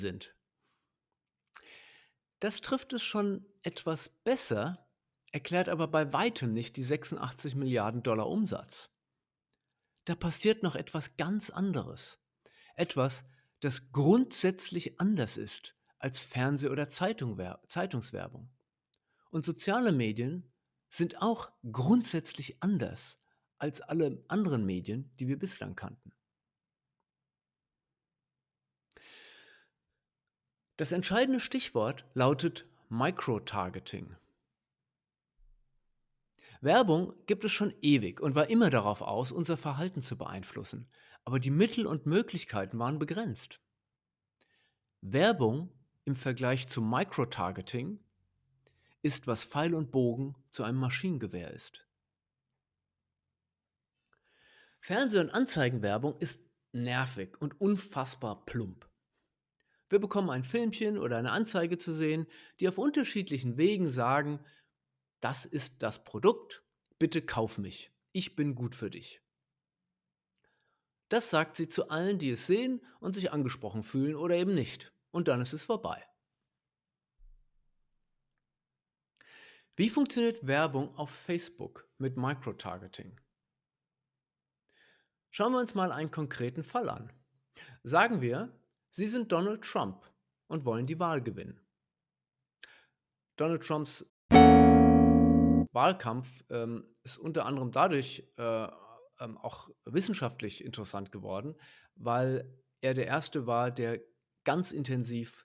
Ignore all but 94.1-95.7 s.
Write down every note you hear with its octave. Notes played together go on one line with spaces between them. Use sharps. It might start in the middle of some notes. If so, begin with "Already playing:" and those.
E2 A#3 C#4 A4 F#5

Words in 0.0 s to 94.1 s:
sind. Das trifft es schon etwas besser, erklärt aber bei weitem nicht die 86 Milliarden Dollar Umsatz. Da passiert noch etwas ganz anderes. Etwas, das grundsätzlich anders ist als Fernseh- oder Zeitungswerbung. Und soziale Medien sind auch grundsätzlich anders als alle anderen Medien, die wir bislang kannten. Das entscheidende Stichwort lautet Microtargeting. Werbung gibt es schon ewig und war immer darauf aus, unser Verhalten zu beeinflussen, aber die Mittel und Möglichkeiten waren begrenzt. Werbung im Vergleich zu Microtargeting ist, was Pfeil und Bogen zu einem Maschinengewehr ist. Fernseh- und Anzeigenwerbung ist nervig und unfassbar plump. Wir bekommen ein Filmchen oder eine Anzeige zu sehen, die auf unterschiedlichen Wegen sagen, das ist das Produkt, bitte kauf mich, ich bin gut für dich. Das sagt sie zu allen, die es sehen und sich angesprochen fühlen oder eben nicht. Und dann ist es vorbei. Wie funktioniert Werbung auf Facebook mit Microtargeting? Schauen wir uns mal einen konkreten Fall an. Sagen wir, Sie sind Donald Trump und wollen die Wahl gewinnen. Donald Trumps